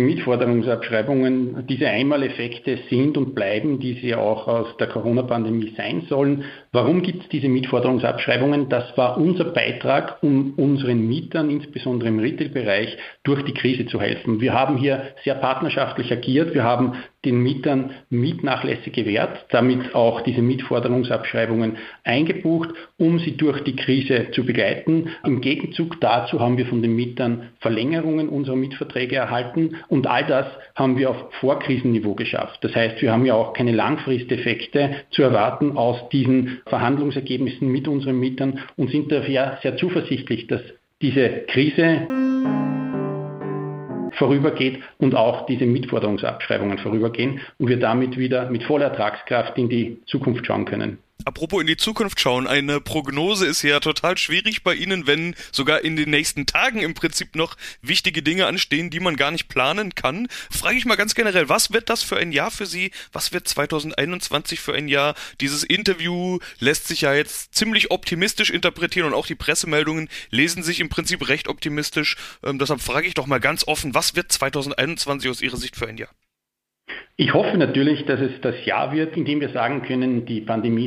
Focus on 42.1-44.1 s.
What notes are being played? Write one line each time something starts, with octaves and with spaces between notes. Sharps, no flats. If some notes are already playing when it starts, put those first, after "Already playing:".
Already playing: C4
D3 G#3
D3 G3
D3 G3
C3 F3 G#3